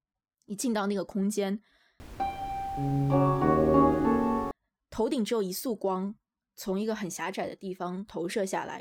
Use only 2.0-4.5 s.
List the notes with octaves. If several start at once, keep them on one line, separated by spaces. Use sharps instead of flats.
G5
C#3
F#3 C#4 D6
D#2 F#4
C#4 G#4
A#3 A4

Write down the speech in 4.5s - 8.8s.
头顶只有一束光，从一个很狭窄的地方投射下来。